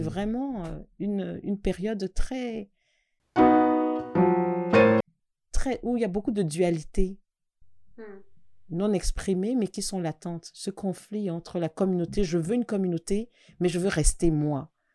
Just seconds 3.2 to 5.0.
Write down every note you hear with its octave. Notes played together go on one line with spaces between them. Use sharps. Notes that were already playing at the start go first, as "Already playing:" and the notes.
B3 D#4 F#4 F#5
F3 F#3
A2 A#4 C5 C#5 A6 D#7